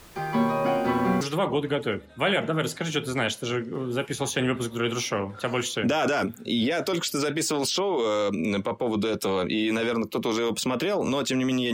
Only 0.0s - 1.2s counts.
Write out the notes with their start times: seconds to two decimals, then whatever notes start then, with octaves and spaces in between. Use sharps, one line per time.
0.16 D#3 F4 G4 G5
0.32 B2 A#3 G4 C#5 B5 C#6
0.49 D#5
0.64 C4 C#4 F4 C#5 F#5 G5
0.85 F2 B2 B3 E4 B4 C#6
1.04 F#3 G4 F5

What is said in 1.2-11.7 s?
уже два года готовят. Валер, давай расскажи, что ты знаешь. Ты же э, записывал сегодня выпуск Дроидер Шоу. Тебя больше всего. Да, да. Я только что записывал шоу э, по поводу этого, и, наверное, кто-то уже его посмотрел, но, тем не менее, я